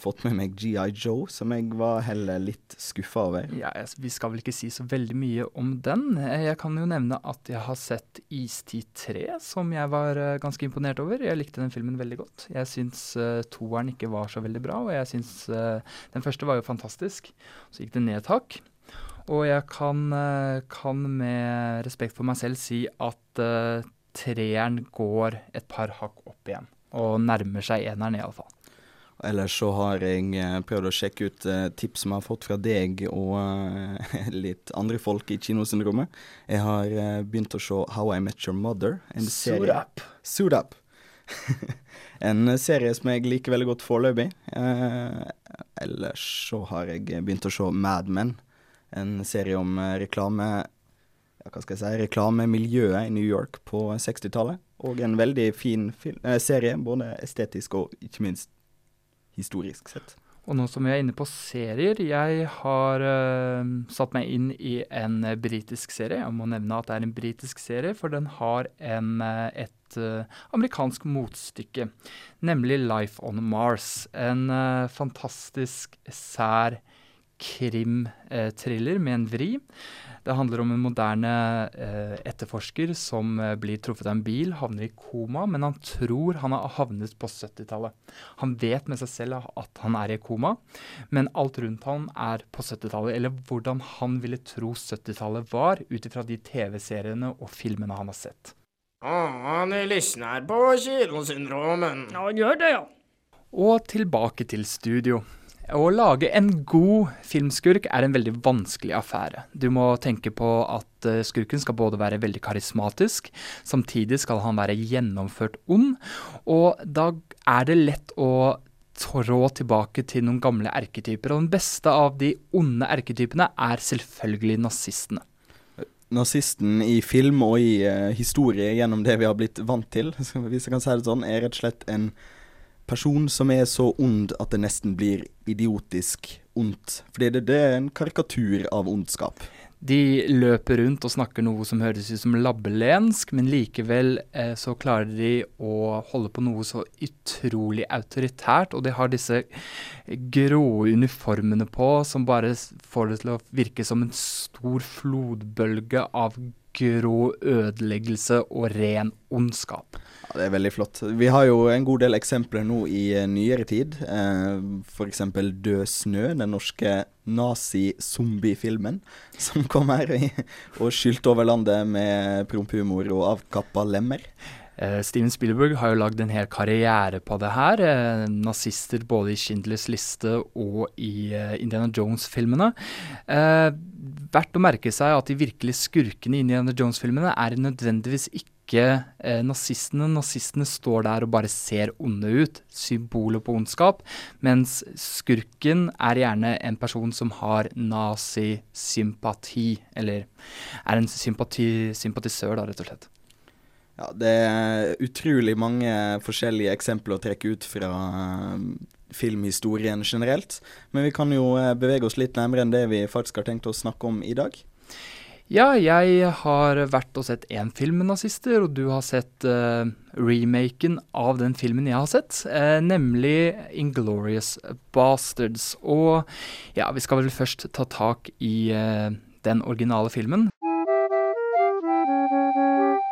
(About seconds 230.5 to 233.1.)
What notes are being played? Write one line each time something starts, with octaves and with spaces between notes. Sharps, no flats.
E4 G#5
G4 E5
G4 E5
A#4
F5
G4
E4
G5
C#4
C#4
C#4
G4